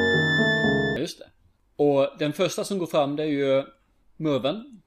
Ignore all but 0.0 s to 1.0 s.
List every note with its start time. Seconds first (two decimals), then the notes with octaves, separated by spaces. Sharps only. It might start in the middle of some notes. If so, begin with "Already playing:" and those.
Already playing: F#2 A#3 A6
0.14 D#3
0.38 A3
0.64 C#2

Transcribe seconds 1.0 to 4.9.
Ja, just det. Och den första som går fram det är ju Merven.